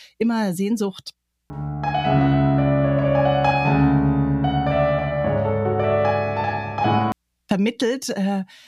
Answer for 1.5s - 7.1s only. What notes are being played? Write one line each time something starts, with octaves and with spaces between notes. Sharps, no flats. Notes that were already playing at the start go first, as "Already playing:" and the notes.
Already playing: D2 D3 G#3
G#5
F#5
C#2 C#3 G#3 E5
F#5
E5
D5
C#5
C#5
D5
G#5
F#5
G#5
D2 C#3 G#3 A5
F#5
D5
E5
D5
G#2 G#3 C#5
A4
F#4
D5
E5
G#5
A5
G#5
G#5
A2 G#3 F#5